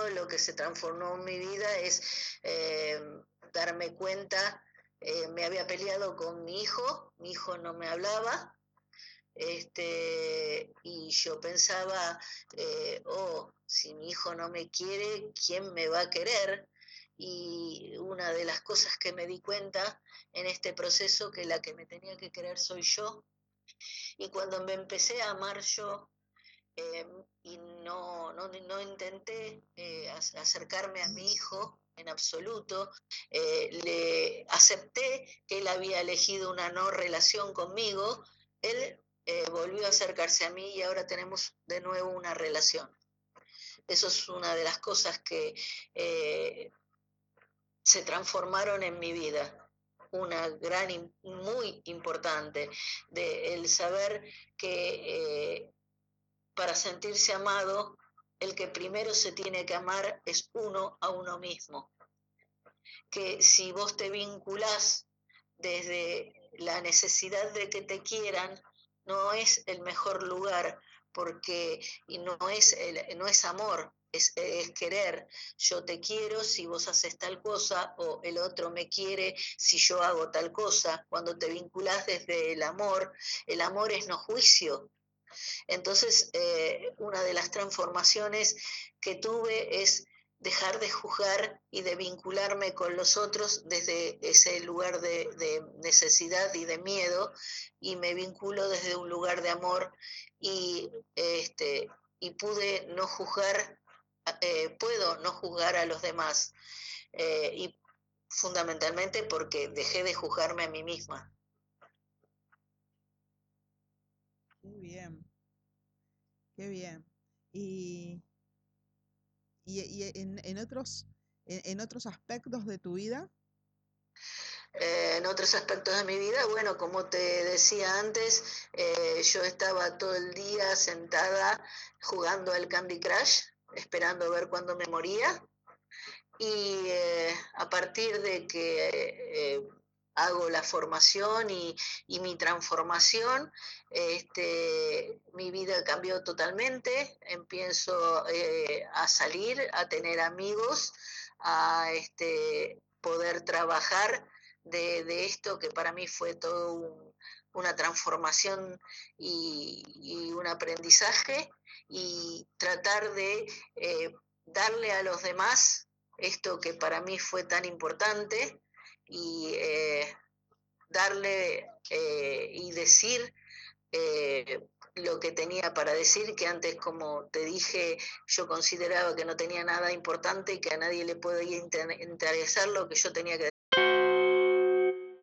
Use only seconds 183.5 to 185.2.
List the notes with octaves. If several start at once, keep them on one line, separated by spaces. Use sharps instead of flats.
F#4 C5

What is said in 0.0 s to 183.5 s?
lo que se transformó en mi vida es eh, darme cuenta, me había peleado con mi hijo, mi hijo no me hablaba, este, y yo pensaba, oh, si mi hijo no me quiere, ¿quién me va a querer? Y una de las cosas que me di cuenta en este proceso, que la que me tenía que querer soy yo, y cuando me empecé a amar yo, Em, y no, no, no intenté eh, acercarme a mi hijo en absoluto, eh, le acepté que él había elegido una no relación conmigo, él eh, volvió a acercarse a mí y ahora tenemos de nuevo una relación. Eso es una de las cosas que se transformaron en mi vida una gran, muy importante, de el saber que para sentirse amado, el que primero se tiene que amar es uno a uno mismo. Que si vos te vinculás desde la necesidad de que te quieran, no es el mejor lugar porque no es el, no es amor, es, querer. Yo te quiero si vos haces tal cosa o el otro me quiere si yo hago tal cosa. Cuando te vinculás desde el amor, el amor es no juicio, entonces, eh, una de las transformaciones que tuve es dejar de juzgar y de vincularme con los otros desde ese lugar de, necesidad y de miedo y me vinculo desde un lugar de amor y, este, y pude no juzgar, eh, puedo no juzgar a los demás eh, y fundamentalmente porque dejé de juzgarme a mí misma. Muy bien, qué bien. Y, y, en, en, otros, en, otros aspectos de tu vida. eh, en otros aspectos de mi vida, bueno, como te decía antes, eh, yo estaba todo el día sentada jugando al Candy Crush, esperando ver cuándo me moría. Y eh, a partir de que hago la formación y, mi transformación, este, mi vida cambió totalmente, empiezo a salir, a tener amigos, a este, poder trabajar de, esto que para mí fue todo una transformación y, un aprendizaje y tratar de eh, darle a los demás esto que para mí fue tan importante y eh, darle eh, y decir lo que tenía para decir, que antes, como te dije, yo consideraba que no tenía nada importante y que a nadie le podía interesar lo que yo tenía que